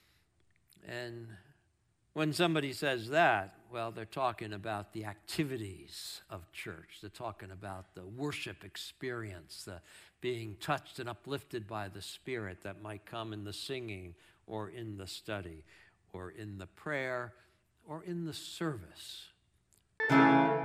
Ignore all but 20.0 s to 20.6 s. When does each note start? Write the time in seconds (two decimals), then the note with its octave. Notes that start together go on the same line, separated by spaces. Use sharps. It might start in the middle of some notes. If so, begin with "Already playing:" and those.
Already playing: A4
20.09 C#3 E3 A3 C#4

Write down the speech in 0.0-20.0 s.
And when somebody says that, well, they're talking about the activities of church. They're talking about the worship experience, the being touched and uplifted by the Spirit that might come in the singing or in the study or in the prayer or in the service